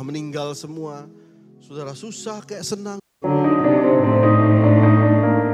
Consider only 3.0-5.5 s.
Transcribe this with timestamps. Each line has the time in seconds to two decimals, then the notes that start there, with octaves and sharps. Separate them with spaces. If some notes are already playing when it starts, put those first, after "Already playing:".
3.24 D3 F#3
3.44 D#4
3.64 C3 D4
3.84 C4
4.03 A2 C4
4.23 D#4
4.63 D4
4.83 D#4
5.03 D4
5.23 A#3